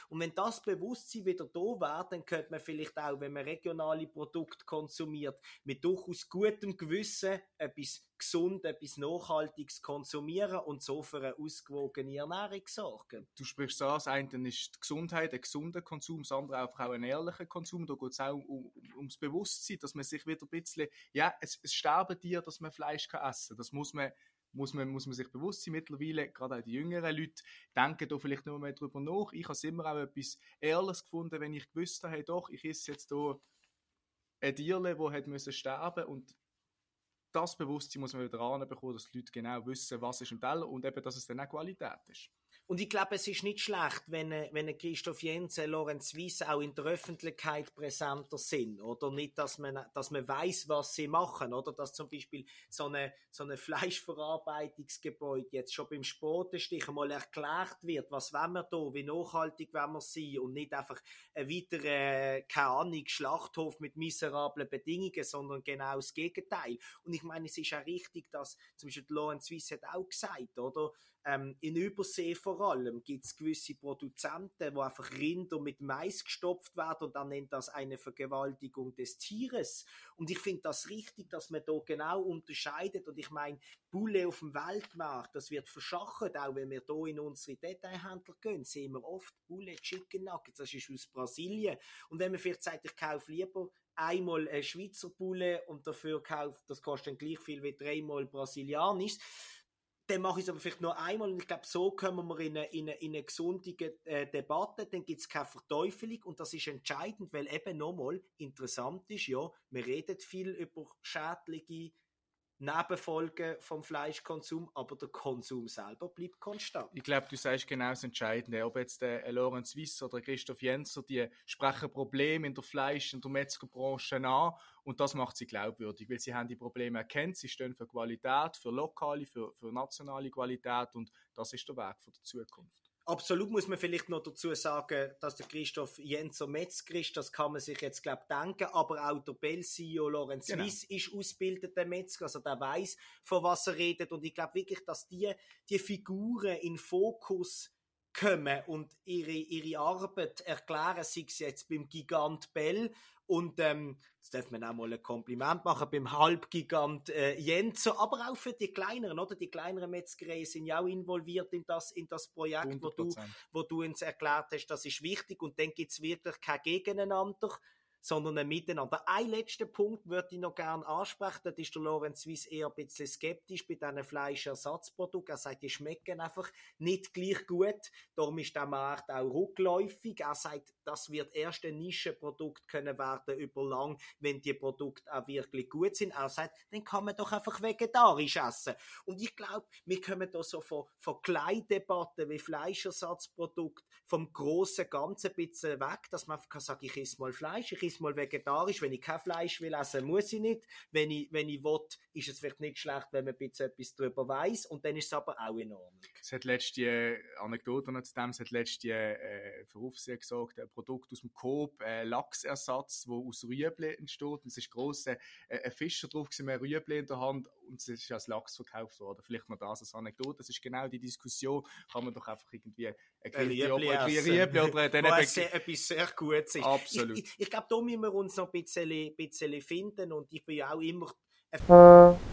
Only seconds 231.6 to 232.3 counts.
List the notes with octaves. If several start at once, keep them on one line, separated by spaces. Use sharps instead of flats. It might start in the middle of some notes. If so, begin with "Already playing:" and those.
F3